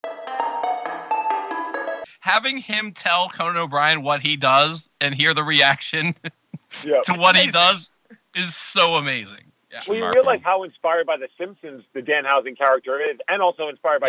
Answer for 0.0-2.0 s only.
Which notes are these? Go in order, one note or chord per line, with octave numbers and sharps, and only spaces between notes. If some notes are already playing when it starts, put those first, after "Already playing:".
E5
C4
A#5
F#5
E3
A5
G4
E4
C#5
E5